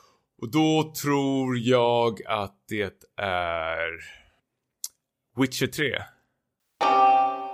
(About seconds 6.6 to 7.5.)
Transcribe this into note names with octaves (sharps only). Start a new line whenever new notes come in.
C3 C4 C#4 G4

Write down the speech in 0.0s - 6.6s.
Och då tror jag att det är Witcher 3.